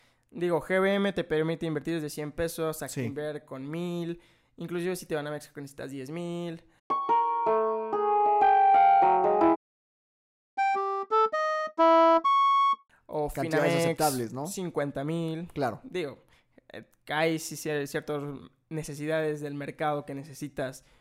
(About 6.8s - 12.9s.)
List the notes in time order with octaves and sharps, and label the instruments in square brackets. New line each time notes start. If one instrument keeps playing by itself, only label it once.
[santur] C#6
A#4
A3
G#4
E5
G5
F5
F#3
G#3
E4
[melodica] G5
G4
A4
D#5
E4
C#6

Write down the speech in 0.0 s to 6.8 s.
Digo, GBM te permite invertir desde 100 pesos, Sí. Actinver con 1000, inclusive si te van a México necesitas 10 mil,